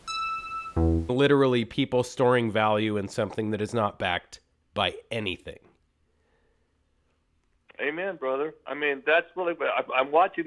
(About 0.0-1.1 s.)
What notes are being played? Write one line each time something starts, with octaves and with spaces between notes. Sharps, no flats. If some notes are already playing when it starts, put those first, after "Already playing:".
E6
E2